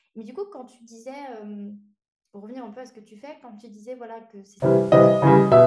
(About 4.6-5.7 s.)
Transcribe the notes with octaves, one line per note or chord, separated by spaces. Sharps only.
C3 E3 G3
C3 E3 G3 D#5
C#3 E3 G3
B2 E5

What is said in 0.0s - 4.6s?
Mais du coup, quand tu disais, euh, pour revenir un peu à ce que tu fais, quand tu disais voilà, que c'est